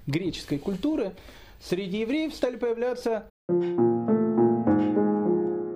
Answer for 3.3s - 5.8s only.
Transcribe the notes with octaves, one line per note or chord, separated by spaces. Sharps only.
F3
A#2
A3
A#2
G#2
G#3
F3